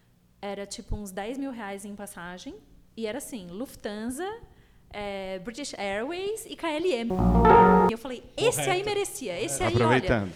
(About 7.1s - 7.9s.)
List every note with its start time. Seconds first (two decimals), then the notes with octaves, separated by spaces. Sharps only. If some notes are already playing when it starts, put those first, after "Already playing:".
Already playing: F#3
7.19 A#1
7.35 A#3
7.45 A4
7.50 F#3 G#4 A#4